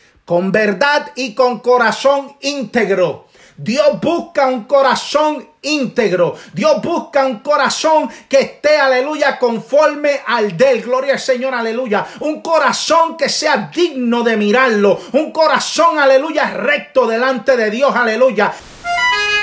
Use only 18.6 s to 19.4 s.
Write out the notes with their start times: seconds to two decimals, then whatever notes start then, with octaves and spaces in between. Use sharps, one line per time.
18.85 F5
18.98 B5
19.12 G#4
19.28 G#4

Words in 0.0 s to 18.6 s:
con verdad y con corazón íntegro. Dios busca un corazón íntegro. Dios busca un corazón que esté, aleluya, conforme al del. Gloria al Señor, aleluya. Un corazón que sea digno de mirarlo. Un corazón, aleluya, recto delante de Dios, aleluya.